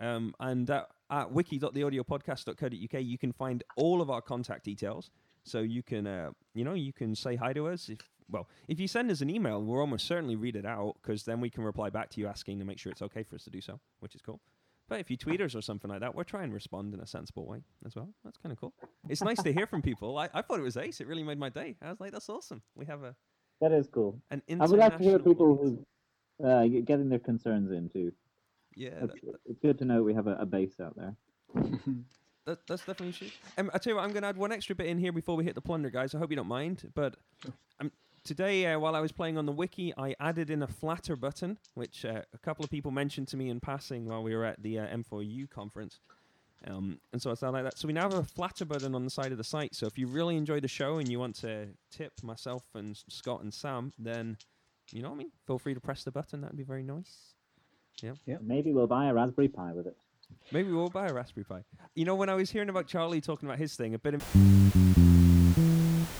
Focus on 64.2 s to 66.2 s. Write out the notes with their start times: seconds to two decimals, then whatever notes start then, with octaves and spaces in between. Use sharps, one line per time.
64.35 G2
64.75 F#2
64.97 F2
65.57 E3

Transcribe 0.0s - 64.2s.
Um, and uh, at wiki.theaudiopodcast.co.uk, you can find all of our contact details. So you can, uh, you know, you can say hi to us. If well, if you send us an email, we'll almost certainly read it out because then we can reply back to you asking to make sure it's okay for us to do so, which is cool. But if you tweet us or something like that, we'll try and respond in a sensible way as well. That's kind of cool. It's nice to hear from people. I, I thought it was ace. It really made my day. I was like, that's awesome. We have a That is cool. An I would like to hear people audience. who uh, getting their concerns in too. Yeah, It's, that, it's good to know we have a, a base out there. that, that's definitely true. Um, I tell you what, I'm going to add one extra bit in here before we hit the plunder, guys. I hope you don't mind. But um, today, uh, while I was playing on the wiki, I added in a Flattr button, which uh, a couple of people mentioned to me in passing while we were at the uh, M4U conference. Um, and so I started like that. So we now have a Flattr button on the side of the site. So if you really enjoy the show and you want to tip myself and Scott and Sam, then you know what I mean. Feel free to press the button. That'd be very nice. Yeah, maybe we'll buy a Raspberry Pi with it. Maybe we'll buy a Raspberry Pi. You know, when I was hearing about Charlie talking about his thing, a bit of